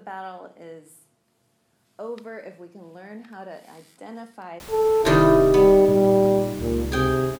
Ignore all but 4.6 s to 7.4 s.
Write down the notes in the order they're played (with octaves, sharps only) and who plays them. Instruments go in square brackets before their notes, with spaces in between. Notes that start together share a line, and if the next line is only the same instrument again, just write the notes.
[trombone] A4
[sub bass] D1 [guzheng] C3 D#3 G3 [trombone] E4
[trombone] G3 [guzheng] B3
[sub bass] A#2 [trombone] G3
[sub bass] C#2 [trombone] A#2
[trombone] C3 [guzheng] G#4 G5